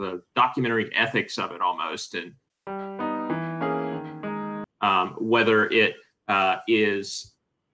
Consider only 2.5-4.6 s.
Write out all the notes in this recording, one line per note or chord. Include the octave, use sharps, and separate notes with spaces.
G3
B3 D#4
E3
A#3 C#4 G#4
D#3
G#3 D#4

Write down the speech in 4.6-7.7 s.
um, whether it uh, is